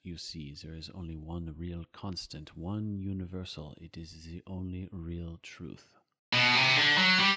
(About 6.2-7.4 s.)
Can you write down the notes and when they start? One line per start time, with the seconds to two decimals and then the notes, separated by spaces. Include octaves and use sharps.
6.33 B2
6.55 C3
6.77 D3
6.98 F#3
7.19 G3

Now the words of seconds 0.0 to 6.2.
You see, there is only one real constant, one universal. It is the only real truth